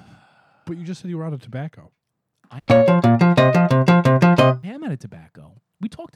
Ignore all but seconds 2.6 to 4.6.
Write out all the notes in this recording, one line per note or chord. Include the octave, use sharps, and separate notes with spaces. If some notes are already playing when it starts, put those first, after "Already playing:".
A#2 C#5
F3
A#2
F3
C3 D#5
F3
C3
F3
C3
F3
C3 D#5